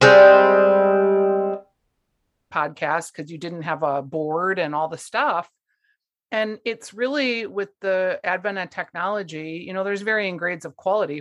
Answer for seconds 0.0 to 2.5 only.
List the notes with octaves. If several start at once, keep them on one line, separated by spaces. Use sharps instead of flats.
G3 G#3 C4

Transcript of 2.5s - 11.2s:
podcast because you didn't have a board and all the stuff. And it's really with the advent of technology you know there's varying grades of quality